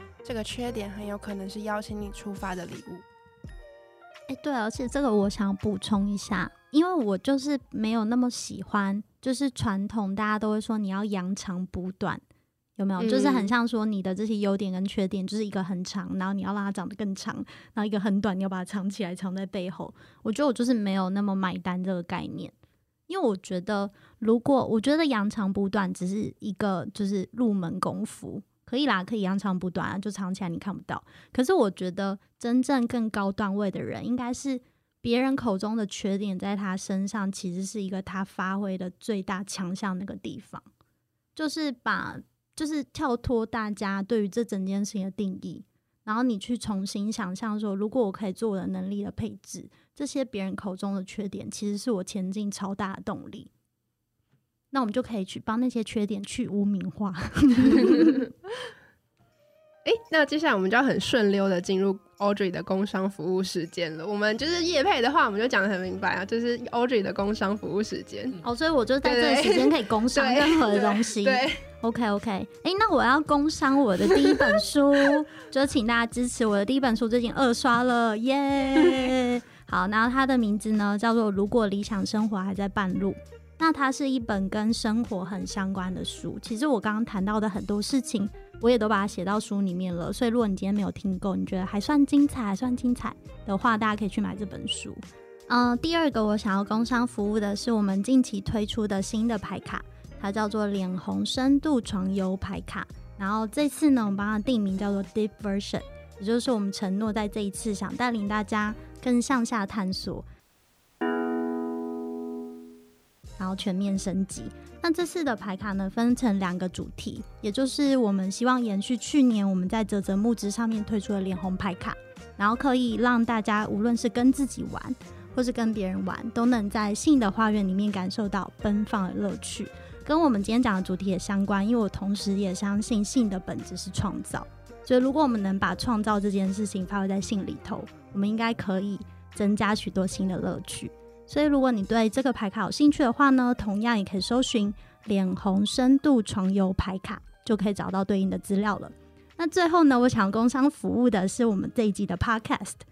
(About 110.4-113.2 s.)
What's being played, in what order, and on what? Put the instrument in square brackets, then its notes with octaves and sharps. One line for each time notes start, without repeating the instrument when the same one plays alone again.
[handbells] B3 E4 G#4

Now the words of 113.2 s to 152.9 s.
然后全面升级。那这次的牌卡呢，分成两个主题，也就是我们希望延续去年我们在泽泽木之上面推出的脸红牌卡，然后可以让大家无论是跟自己玩，或是跟别人玩，都能在性的花园里面感受到奔放的乐趣。跟我们今天讲的主题也相关，因为我同时也相信性的本质是创造，所以如果我们能把创造这件事情发挥在性里头，我们应该可以增加许多新的乐趣。所以如果你对这个牌卡有兴趣的话呢，同样也可以搜寻脸红深度床游牌卡，就可以找到对应的资料了。那最后呢，我想工商服务的是我们这一集的 Podcast，